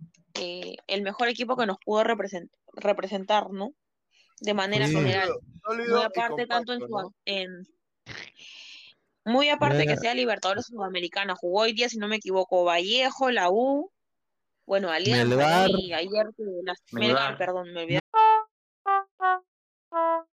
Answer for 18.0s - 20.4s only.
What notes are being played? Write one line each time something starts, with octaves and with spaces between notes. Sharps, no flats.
A4
G4
F#4
E4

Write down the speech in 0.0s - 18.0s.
eh, el mejor equipo que nos pudo represent- representar, ¿no? De manera Sí. general. Sólido Muy aparte, tanto en, muy aparte Mira. que sea Libertadores Sudamericana, jugó hoy día, si no me equivoco, Vallejo, la U, bueno, Alianza, Melgar. y ayer que las- Melgar. Melgar, perdón, me olvidé.